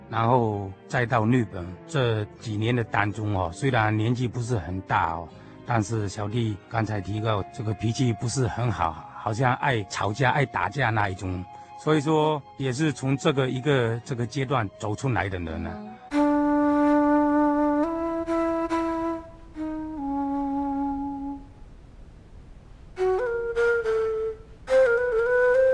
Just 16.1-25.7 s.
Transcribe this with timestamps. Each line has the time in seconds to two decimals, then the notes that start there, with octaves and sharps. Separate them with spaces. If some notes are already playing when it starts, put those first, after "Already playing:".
16.12 D4
17.84 E4
18.27 E4
18.70 E4
19.56 D#4
19.98 C#4
22.98 F#4
23.19 B4
23.27 A#4
23.55 A#4
23.83 A4
24.69 C5
24.86 A#4
24.98 B4
25.12 A4
25.19 A#4
25.26 B4
25.55 C5